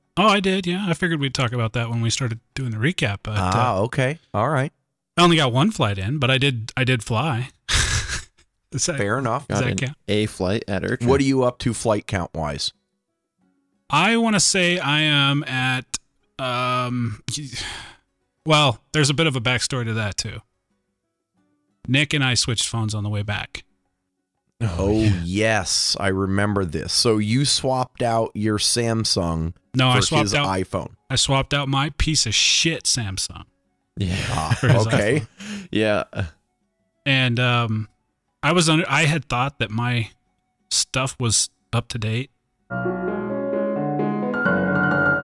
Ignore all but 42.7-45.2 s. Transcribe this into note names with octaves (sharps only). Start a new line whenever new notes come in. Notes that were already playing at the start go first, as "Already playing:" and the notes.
Already playing: B1 F6
B2
G#3
C#4
G#3
D3
G#3
B3
F6
F#1 F#6
D3
F6
F#6
F#1 F6
F6